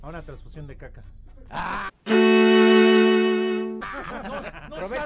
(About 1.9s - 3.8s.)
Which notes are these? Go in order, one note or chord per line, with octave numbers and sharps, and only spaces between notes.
A3 F#4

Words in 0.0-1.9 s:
A una transfusión de caca.